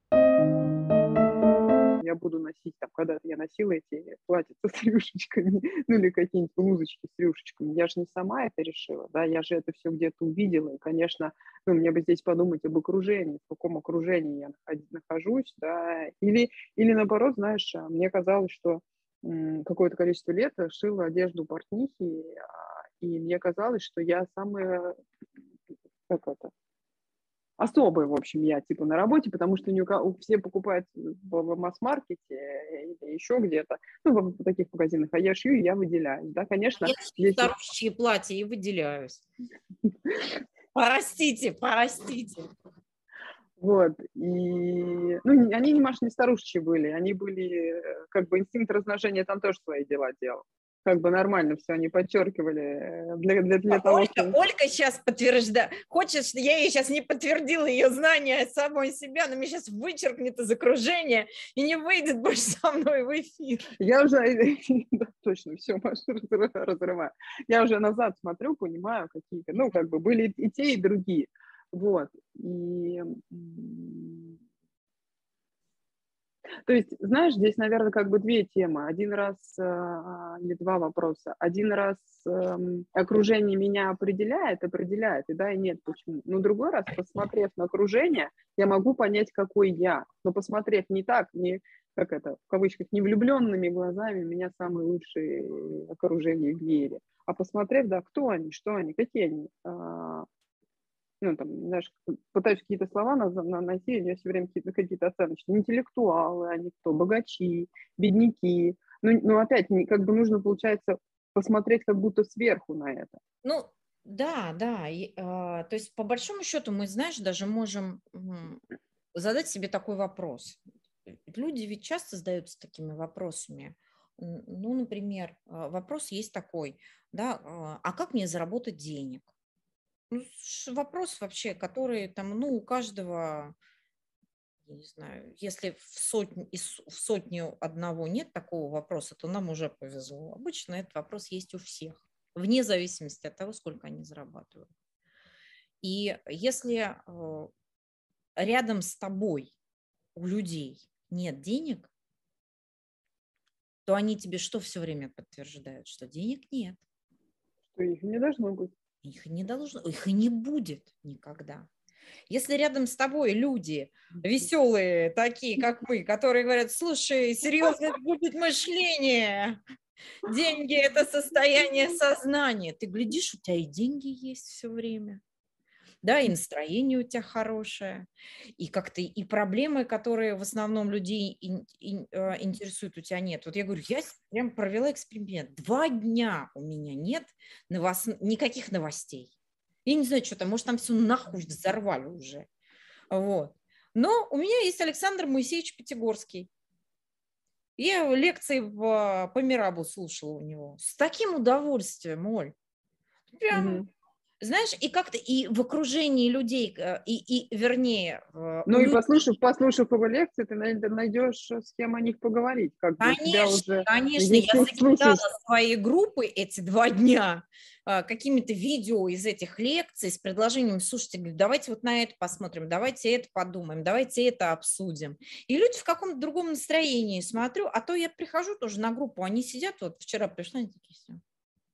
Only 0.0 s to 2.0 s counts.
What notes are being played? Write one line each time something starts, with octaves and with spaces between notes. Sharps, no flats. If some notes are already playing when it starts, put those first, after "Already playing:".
C4 D#5
D#3
D#3
A3 D#5
A3 E5
A3 D#5
C4 E5